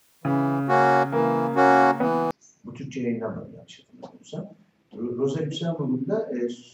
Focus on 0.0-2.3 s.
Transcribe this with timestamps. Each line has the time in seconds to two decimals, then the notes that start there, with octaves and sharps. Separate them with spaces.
0.24 C#3 E3
0.68 A#3 C#4 F#4
1.12 E3 A#3
1.56 A#3 C#4 F#4
2.00 E3 B3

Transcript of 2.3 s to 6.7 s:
Bu Türkçe yayınlanmadı yanlış hatırlamıyorsam. Rosa Luxemburg'un da e,